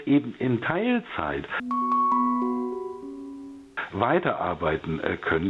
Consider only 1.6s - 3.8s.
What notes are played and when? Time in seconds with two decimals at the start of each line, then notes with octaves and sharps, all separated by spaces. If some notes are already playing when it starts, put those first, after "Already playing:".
Already playing: B3
1.71 C#6
1.82 F#4
1.92 C#6
2.12 B3 B5
2.42 F#4
2.72 G4
3.03 C#4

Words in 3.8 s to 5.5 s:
weiterarbeiten äh, können.